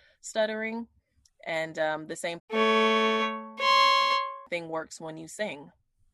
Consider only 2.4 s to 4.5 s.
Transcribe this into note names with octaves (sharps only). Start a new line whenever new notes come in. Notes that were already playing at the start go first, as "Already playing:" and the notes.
A3 C#5
C#5 C6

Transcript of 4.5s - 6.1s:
thing works when you sing.